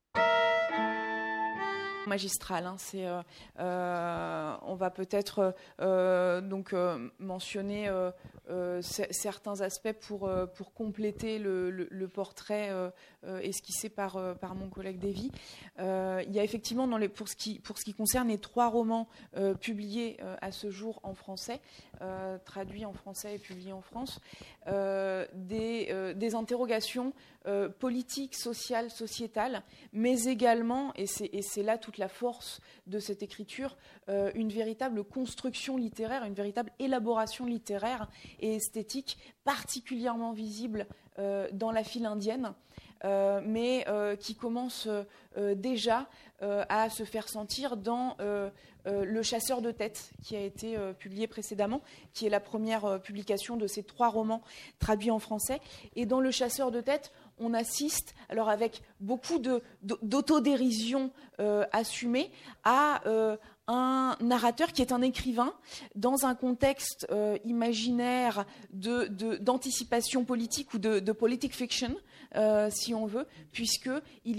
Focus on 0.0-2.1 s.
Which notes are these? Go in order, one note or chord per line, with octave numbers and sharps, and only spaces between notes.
A#4 E5
A3 E4 A5
G4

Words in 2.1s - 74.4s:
magistral. Hein. Euh, euh, on va peut-être euh, donc mentionner certains aspects pour compléter le, portrait esquissé par mon collègue Davy. il y a effectivement dans les, pour ce qui pour ce qui concerne les trois romans publiés à ce jour en français, traduits en français et publiés en France, des interrogations politique, sociale, sociétale, mais également, et c'est là toute la force de cette écriture, une véritable construction littéraire, une véritable élaboration littéraire et esthétique particulièrement visible dans la file indienne. Euh, mais euh, qui commence euh, déjà à se faire sentir dans Le chasseur de tête, qui a été publié précédemment, qui est la première publication de ces trois romans traduits en français. Et dans Le chasseur de tête, on assiste, alors avec beaucoup d'autodérision assumée, à un narrateur qui est un écrivain dans un contexte imaginaire d'anticipation politique ou de, de politic fiction, euh, si on veut, puisqu'il